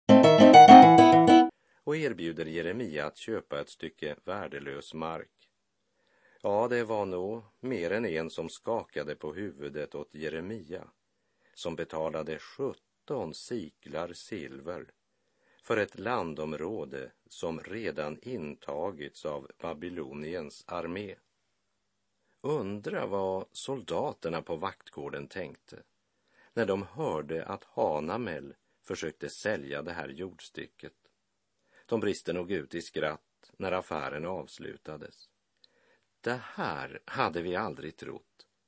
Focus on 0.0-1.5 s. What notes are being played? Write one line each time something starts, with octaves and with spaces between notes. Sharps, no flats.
A3 C4 D#4
D#3 E5
A3 C4 D#4
D#3 F#5
A3 C4 D#4 F#5
E3
B3 E4
E3
B3 E4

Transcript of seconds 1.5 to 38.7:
och erbjuder Jeremia att köpa ett stycke värdelös mark. Ja, det var nog mer än en som skakade på huvudet åt Jeremia, som betalade 17 siklar silver för ett landområde som redan intagits av Babyloniens armé. Undra vad soldaterna på vaktgården tänkte när de hörde att Hanamel försökte sälja det här jordstycket. De brister nog ut i skratt när affären avslutades. Det här hade vi aldrig trott.